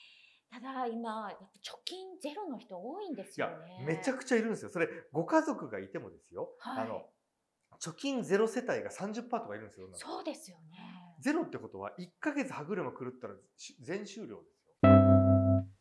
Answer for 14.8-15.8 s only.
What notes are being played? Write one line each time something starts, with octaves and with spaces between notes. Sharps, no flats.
G2 C4 E5